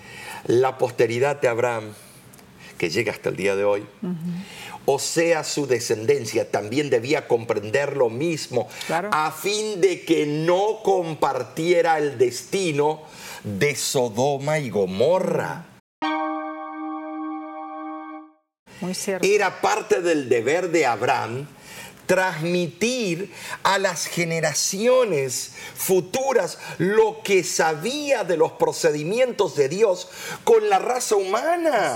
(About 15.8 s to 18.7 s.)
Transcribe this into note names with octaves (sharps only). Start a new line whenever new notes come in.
D#4 G5 C#6 D6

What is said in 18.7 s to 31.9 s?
Muy cierto. Era parte del deber de Abraham transmitir a las generaciones futuras lo que sabía de los procedimientos de Dios con la raza humana.